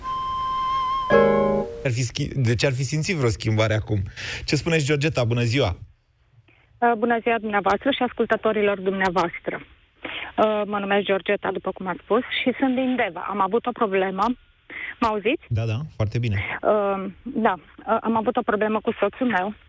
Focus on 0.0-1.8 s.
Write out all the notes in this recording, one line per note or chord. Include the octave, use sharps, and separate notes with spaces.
C6
D#2 G#3 A#4 C#5 D5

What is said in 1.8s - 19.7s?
ar fi schi- de ce ar fi simțit vreo schimbare acum? Ce spuneți, Georgeta? Bună ziua! Uh, bună ziua dumneavoastră și ascultătorilor dumneavoastră. Uh, mă numesc Georgeta, după cum ați spus, și sunt din Deva. Am avut o problemă. Mă auziți? Da, da, foarte bine. Uh, da, uh, am avut o problemă cu soțul meu.